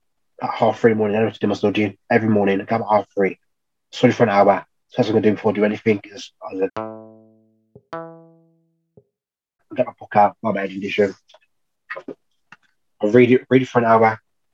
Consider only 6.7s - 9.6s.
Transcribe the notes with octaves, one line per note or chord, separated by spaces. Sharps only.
A2
E3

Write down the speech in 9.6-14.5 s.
get my book out, my edition. I read it, read it for an hour.